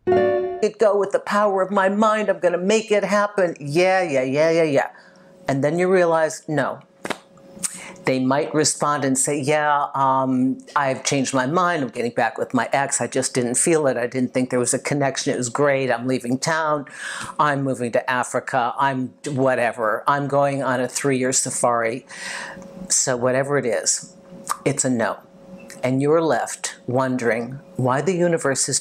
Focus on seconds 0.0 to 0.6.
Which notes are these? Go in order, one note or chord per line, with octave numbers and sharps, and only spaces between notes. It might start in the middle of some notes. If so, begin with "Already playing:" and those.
F#4 D5 F5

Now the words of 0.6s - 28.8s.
it go with the power of my mind. I'm going to make it happen. Yeah, yeah, yeah, yeah, yeah. And then you realize, no, they might respond and say, yeah, um, I've changed my mind. I'm getting back with my ex. I just didn't feel it. I didn't think there was a connection. It was great. I'm leaving town. I'm moving to Africa. I'm whatever. I'm going on a three-year safari. So whatever it is, it's a no. And you're left wondering why the universe has